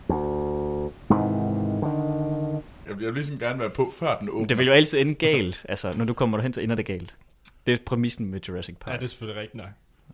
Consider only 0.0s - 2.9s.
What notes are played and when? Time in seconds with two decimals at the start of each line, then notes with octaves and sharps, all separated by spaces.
0.09 D2
1.10 G#2 C3 D#3 E3
1.82 D3 D#3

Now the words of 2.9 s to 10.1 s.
Jeg vil ligesom gerne være på, før den åbner. Det vil jo altid ende galt. Altså, når du kommer derhen, så ender det galt. Det er præmissen med Jurassic Park. Ja, det er selvfølgelig rigtigt nok.